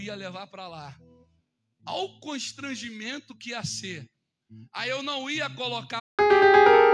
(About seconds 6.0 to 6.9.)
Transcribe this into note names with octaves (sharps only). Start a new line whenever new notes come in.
G#4
G4
G4
G#4
A#4
A4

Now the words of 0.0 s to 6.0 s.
ia levar para lá. Ao constrangimento que ia ser. Aí eu não ia colocar